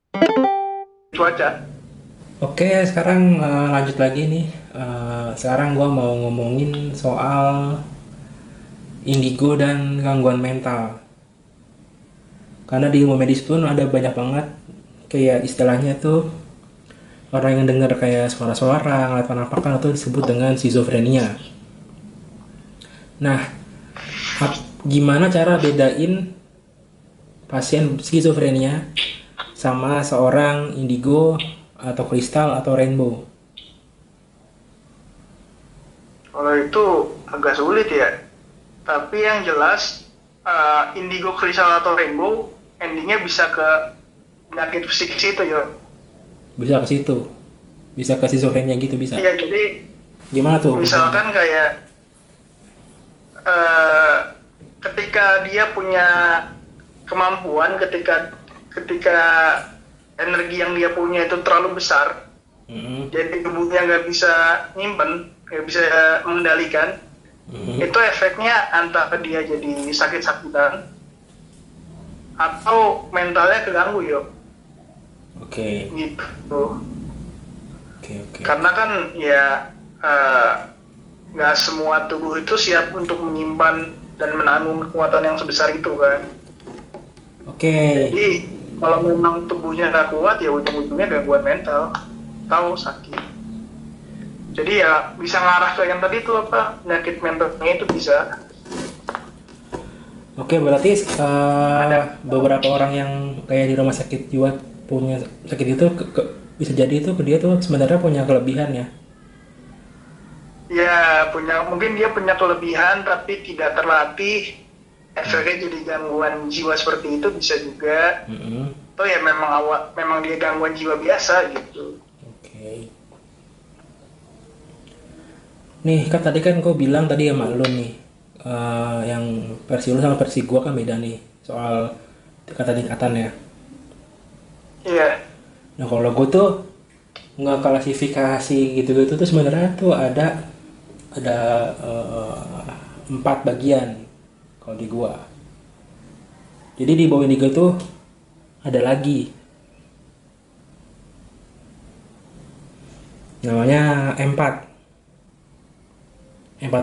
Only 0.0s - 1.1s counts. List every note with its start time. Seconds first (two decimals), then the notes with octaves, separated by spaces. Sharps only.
0.14 G3
0.22 E4
0.29 A4
0.36 C4
0.43 G4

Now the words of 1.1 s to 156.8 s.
cuaca. Oke, sekarang eh, lanjut lagi nih. Eh, sekarang gua mau ngomongin soal indigo dan gangguan mental. Karena di ilmu medis pun ada banyak banget kayak istilahnya tuh orang yang dengar kayak suara-suara, ngeliat penampakan itu disebut dengan schizophrenia. Nah, gimana cara bedain pasien schizophrenia sama seorang indigo atau kristal atau rainbow? Kalau itu agak sulit ya. Tapi yang jelas eh, indigo kristal atau rainbow endingnya bisa ke penyakit psikis itu ya. Bisa ke situ. Bisa ke schizophrenia gitu bisa. Iya jadi Gimana tuh? misalkan kayak eh, ketika dia punya kemampuan ketika ketika energi yang dia punya itu terlalu besar Mm-mm. jadi tubuhnya nggak bisa nyimpen nggak bisa mengendalikan Mm-mm. itu efeknya antara dia jadi sakit-sakitan atau mentalnya keganggu yo. Oke, gitu. Oke, oke. karena kan ya eh, nggak semua tubuh itu siap untuk menyimpan dan menanggung kekuatan yang sebesar itu kan. Oke, jadi kalau memang tubuhnya nggak kuat ya ujung-ujungnya gangguan mental atau sakit jadi ya bisa ngarah ke yang tadi tuh apa penyakit mentalnya itu bisa oke berarti eh, beberapa orang yang kayak di rumah sakit jiwa punya sakit itu ke- ke- bisa jadi itu dia tuh sebenarnya punya kelebihan ya. ya punya mungkin dia punya kelebihan tapi tidak terlatih efeknya jadi gangguan jiwa seperti itu bisa juga Mm-mm. atau ya memang awal memang dia gangguan jiwa biasa gitu Oke. Nih kan tadi kan kau bilang tadi sama lu nih eh, yang versi lu sama versi gua kan beda nih soal kata tingkatan ya. iya Nah kalau gue tuh nggak klasifikasi gitu-gitu tuh sebenarnya tuh ada ada eh, empat bagian kalau di gua. Jadi di bawah indigo tuh ada lagi namanya empat. Empat